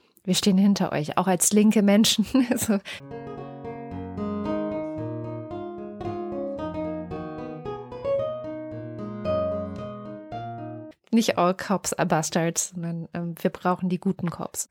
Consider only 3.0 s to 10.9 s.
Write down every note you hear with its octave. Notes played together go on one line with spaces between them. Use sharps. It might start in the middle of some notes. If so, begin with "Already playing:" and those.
Already playing: C#3
A#3
G#4
C#3 F#4
A#3
F#2
G#3
D#3 D#4
D#4
A#2
D#4
G#2 F4
G#3
F#4
G#2 F4
C#4
F2 D#4
D#4
A#3
D#3 F#4
B3
B2 G#4
A#3 B4
C#5
B2 D#5
D#4
A#2
G#3
F#2 D#5
G#3
B2 D#5
D#4
A#2 F5
D#4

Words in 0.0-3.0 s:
wir stehen hinter euch, auch als linke Menschen. Also